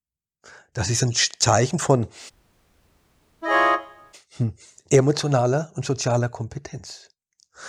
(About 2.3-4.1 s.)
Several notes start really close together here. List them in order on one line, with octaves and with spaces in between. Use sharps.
E4 D#5 G#4 C#5 F4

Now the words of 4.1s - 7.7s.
hm, emotionaler und sozialer Kompetenz.